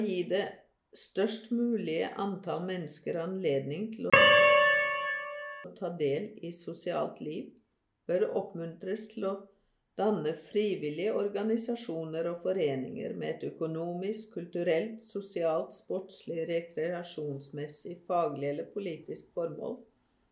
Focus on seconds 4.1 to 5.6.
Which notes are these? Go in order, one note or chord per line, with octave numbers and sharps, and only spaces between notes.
C#5 D5